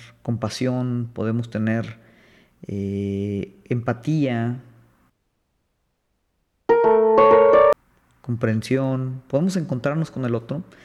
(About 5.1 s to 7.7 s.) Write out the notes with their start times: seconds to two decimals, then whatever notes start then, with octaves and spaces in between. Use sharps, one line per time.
6.69 A#4
6.84 A3
7.18 C#5
7.31 A#4
7.53 D5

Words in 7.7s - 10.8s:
comprensión, podemos encontrarnos con el otro.